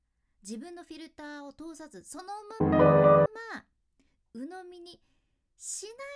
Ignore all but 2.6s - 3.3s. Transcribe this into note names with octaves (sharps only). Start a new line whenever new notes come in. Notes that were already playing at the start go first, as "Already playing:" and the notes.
Already playing: F2 D#3 G#3 B3
D#5
B4 D5
D5